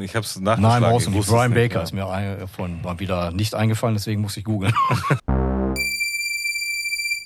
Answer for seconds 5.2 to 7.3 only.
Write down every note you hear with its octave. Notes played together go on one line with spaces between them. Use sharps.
C2
D7